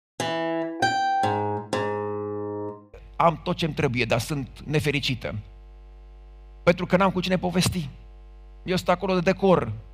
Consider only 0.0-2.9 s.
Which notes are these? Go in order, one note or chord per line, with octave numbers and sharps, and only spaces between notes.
E3
G5
G#2
G#2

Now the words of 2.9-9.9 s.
am tot ce-mi trebuie, dar sunt nefericită. Pentru că n-am cu cine povesti. Eu sunt acolo de decor